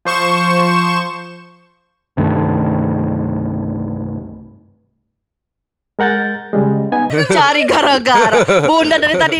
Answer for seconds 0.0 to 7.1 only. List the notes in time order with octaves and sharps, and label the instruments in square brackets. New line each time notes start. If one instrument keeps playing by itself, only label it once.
[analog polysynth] F3 C5 C#6 E7
[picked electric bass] C2 G2 D#3 A3
[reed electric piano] G#3 A#4 F#5 G6 A6
C#3 G3 G#3
B3 D#4 G#5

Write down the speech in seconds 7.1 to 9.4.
cari gara-gara. Bunda dari tadi